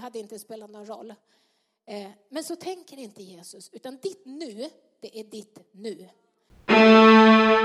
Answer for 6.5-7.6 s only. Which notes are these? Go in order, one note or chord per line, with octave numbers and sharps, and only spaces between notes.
A3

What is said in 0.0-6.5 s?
hade det inte spelat någon roll. Eh, men så tänker inte Jesus, utan ditt nu, det är ditt nu.